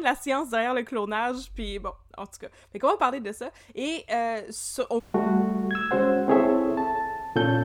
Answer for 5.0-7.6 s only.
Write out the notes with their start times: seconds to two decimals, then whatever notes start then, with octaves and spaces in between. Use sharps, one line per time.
5.14 G3 A3 F#4
5.71 E6 G#6
5.91 G#3 C#4 F#4 C5 F#5
6.28 C4 E4 G#4 A4 C#5 E5
6.77 A5
7.36 A#2 C#4 F4 A4 G6